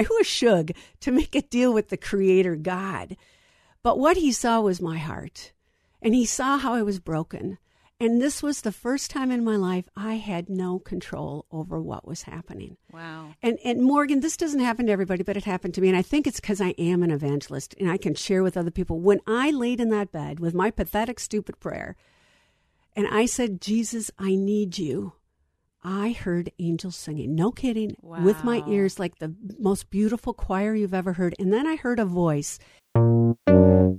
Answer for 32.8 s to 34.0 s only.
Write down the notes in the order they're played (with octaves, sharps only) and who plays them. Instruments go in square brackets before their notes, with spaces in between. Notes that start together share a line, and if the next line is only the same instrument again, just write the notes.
[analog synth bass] A#2
[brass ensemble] F#2 [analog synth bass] D4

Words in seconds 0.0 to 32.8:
Who is Shug to make a deal with the creator God? But what he saw was my heart and he saw how I was broken. And this was the first time in my life I had no control over what was happening. Wow. And and Morgan, this doesn't happen to everybody, but it happened to me. And I think it's because I am an evangelist and I can share with other people. When I laid in that bed with my pathetic, stupid prayer, and I said, Jesus, I need you. I heard angels singing. No kidding. With my ears, like the most beautiful choir you've ever heard. And then I heard a voice